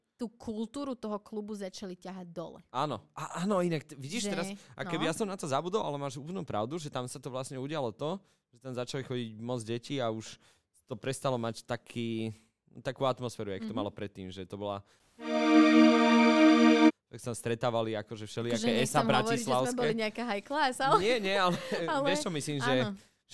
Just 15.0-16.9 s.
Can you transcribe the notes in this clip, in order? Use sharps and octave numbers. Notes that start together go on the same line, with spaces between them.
A#3 D#4 D6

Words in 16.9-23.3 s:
tak sa stretávali akože všelijaké Že ESA nechcem hovoriť, že sme bratislavské. boli nejaká high class, ale... Nie, nie, ale, Ale- vieš čo myslím, že Áno.